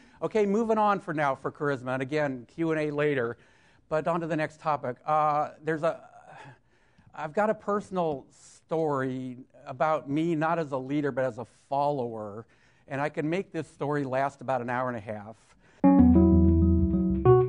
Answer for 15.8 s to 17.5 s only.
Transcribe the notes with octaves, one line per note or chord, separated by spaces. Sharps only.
F#3 C#4
E2 B3
F#3 E4
E2
E2
F#3
C#2
F#3
C#2
B2 F#4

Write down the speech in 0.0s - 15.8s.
Okay, moving on for now for charisma, and again Q and A later. But on to the next topic. Uh, there's a, I've got a personal story about me, not as a leader, but as a follower and I can make this story last about an hour and a half.